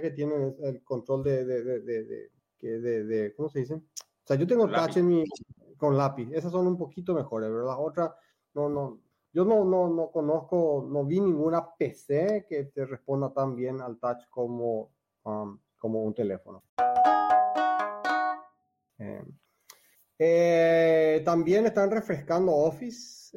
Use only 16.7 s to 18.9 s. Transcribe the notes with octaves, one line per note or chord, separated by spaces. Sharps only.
B2 F#5
F#5
G#3 D#4 G#4
G#3 F#5
D#4 F#4
G#3
D#4 F#4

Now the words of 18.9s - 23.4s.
Eh, eh, también están refrescando Office.